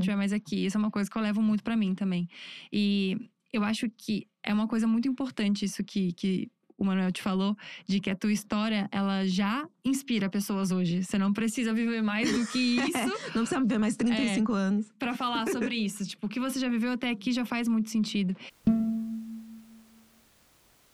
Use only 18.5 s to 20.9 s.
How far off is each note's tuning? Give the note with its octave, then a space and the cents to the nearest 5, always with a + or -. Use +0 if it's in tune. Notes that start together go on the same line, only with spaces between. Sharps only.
A3 +30